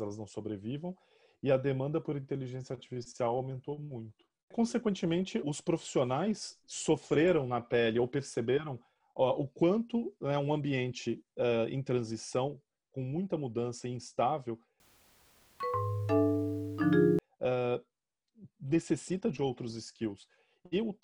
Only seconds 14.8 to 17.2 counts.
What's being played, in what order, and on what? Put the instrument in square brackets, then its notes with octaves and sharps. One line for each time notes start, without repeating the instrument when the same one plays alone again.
[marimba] B4 C#6
G#2
D4 A4 E5 G#5
D3 F3 D4 D#4
F4 G#4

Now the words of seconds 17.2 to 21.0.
uh, necessita de outros skills. E,